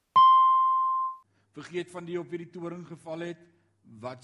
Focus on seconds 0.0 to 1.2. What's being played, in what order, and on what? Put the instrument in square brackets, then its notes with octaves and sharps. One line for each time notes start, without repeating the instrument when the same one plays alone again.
[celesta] C6